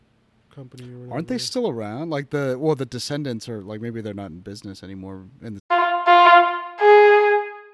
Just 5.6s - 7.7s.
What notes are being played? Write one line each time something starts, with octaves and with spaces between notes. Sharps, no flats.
F4
F4
G#4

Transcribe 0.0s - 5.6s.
company or whatever Aren't they still around? Like the well, the descendants are like maybe they're not in business anymore in the